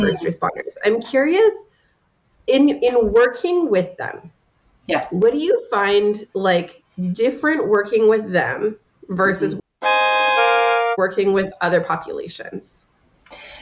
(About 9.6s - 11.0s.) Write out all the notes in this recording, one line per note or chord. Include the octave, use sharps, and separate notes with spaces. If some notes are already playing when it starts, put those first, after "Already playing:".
C5 D#5 G#5
A#4 F5 D6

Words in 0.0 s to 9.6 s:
first responders. I'm curious in in working with them. Yeah. What do you find like different working with them versus mm-hmm.